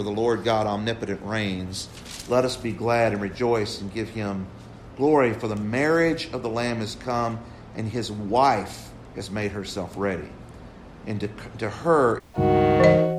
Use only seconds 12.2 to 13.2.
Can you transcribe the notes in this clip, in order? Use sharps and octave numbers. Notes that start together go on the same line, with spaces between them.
C#2 G2 D#3 F#4
E3 D#5